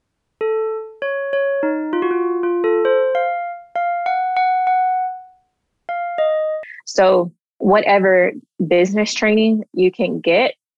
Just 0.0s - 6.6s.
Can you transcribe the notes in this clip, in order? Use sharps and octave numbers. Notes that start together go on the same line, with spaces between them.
A4
C#5
C#5
D#4
F4
F#4
F4
F4
A4
C5
F5
F5
F#5
F#5
F#5
F5
D#5